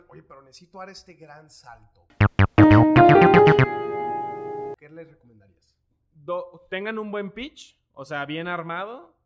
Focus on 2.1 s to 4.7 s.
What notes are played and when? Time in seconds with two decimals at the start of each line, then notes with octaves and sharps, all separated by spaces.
2.20 G#2
2.39 G2
2.58 G#2 D#4
2.71 G#2
2.77 A#2
2.96 C3 F4
3.09 D3
3.15 G4
3.21 F3
3.34 F3 G#4
3.47 D#3
3.59 C3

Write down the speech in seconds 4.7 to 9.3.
¿Qué les recomendarías? tengan un buen pitch, o sea, bien armado.